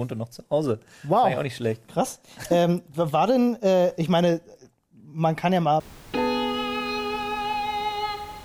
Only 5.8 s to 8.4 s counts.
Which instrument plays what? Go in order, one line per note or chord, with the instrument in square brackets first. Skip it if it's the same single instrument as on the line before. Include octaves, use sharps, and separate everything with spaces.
[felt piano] B3 A5 [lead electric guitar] G#4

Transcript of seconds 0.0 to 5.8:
wohnte noch zu Hause. Wow. War ja auch nicht schlecht. Krass. ähm, war denn, äh, ich meine, man kann ja mal